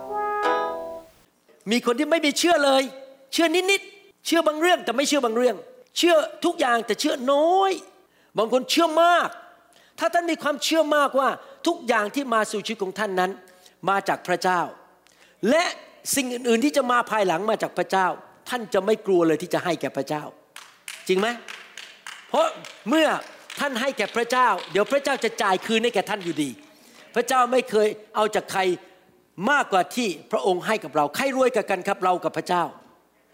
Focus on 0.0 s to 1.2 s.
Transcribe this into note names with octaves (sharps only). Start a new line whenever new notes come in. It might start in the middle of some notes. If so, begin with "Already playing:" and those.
Already playing: C3 G3
G#4
B2 G3 B3 E4